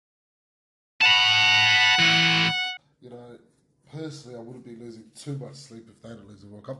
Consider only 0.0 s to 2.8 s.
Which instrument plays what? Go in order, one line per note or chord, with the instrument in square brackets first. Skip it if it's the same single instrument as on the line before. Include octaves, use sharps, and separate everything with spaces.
[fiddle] F#5 [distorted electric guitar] A5 B5
[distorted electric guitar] A2 E3